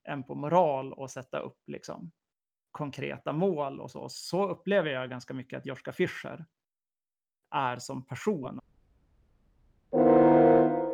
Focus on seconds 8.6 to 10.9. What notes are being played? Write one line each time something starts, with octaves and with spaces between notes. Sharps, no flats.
D#3 B3 E4 F4 A#4 C5